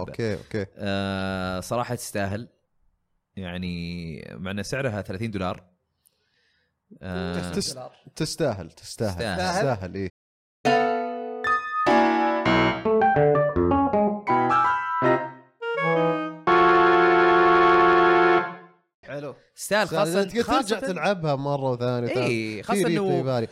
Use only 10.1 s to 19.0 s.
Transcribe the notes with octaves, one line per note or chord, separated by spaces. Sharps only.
B3 A4 F5
D#6 A6
A#3 D4 E4 F#4 G#5
B1 E4
A3
G5
D3
D5
F2
C#4
G#3
B2 E4 G5 B5 C#7
G#5 D6 E6 F6 G6
B5 F6 G6
C3 E4 F4 D#5 A#5 A#6
A#4
E3 C#5
D#4
F3 F4 F#4 A4 C#5